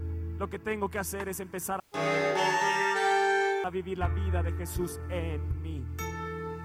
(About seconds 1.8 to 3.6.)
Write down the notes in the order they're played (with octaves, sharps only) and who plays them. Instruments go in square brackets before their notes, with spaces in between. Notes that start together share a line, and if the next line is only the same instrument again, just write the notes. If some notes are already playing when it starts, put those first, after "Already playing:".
[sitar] F#2 D#3 [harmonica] G#4
[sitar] F#3 [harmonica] A5 A#5
[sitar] G3
[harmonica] A4 G5